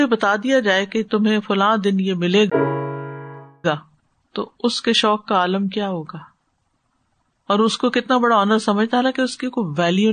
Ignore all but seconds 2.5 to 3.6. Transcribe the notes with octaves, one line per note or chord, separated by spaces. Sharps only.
C#3 E4 A#4